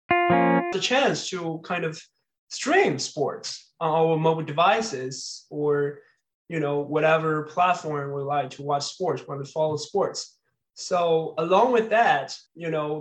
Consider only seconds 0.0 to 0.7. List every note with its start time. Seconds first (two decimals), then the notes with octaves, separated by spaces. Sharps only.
0.11 F4
0.30 F3 A#3 C#4